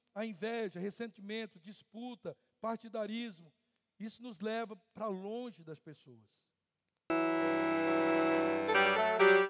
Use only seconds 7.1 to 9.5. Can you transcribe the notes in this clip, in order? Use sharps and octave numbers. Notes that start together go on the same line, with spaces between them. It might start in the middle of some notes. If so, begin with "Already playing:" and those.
Already playing: E3 F#3 E4
G2
F#3
G2
A4
F#3 G3 G4
G4
A3 A4
F#3 G3 G4